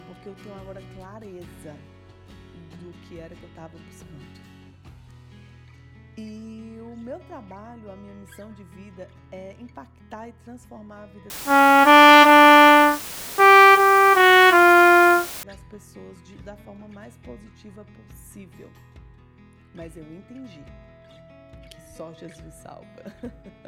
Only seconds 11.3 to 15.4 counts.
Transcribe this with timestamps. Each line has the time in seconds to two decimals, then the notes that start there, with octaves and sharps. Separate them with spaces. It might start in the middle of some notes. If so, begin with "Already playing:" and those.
11.48 C#4
11.86 D4
12.24 D4
13.39 G4
13.77 G4
14.15 F#4
14.52 F4